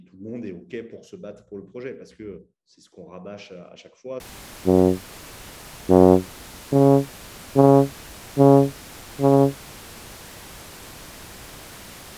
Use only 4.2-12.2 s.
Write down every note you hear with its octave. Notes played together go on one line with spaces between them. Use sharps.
F#2
F#2
C#3
C#3
C#3
C#3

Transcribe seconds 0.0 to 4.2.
tout le monde est OK pour se battre pour le projet parce que c'est ce qu'on rabâche à, chaque fois.